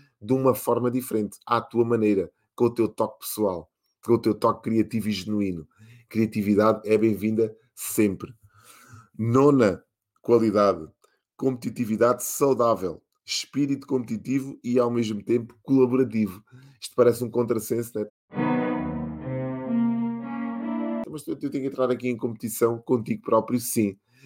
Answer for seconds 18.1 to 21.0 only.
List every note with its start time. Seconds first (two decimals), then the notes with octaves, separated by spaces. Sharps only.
18.34 C3 D#3 F#3 B3 B4
18.76 D#2
19.20 C3
19.65 A#3
20.19 A#3 C#4
20.58 A#3 D4 E4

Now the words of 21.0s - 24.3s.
Mas eu tenho que entrar aqui em competição contigo próprio, sim.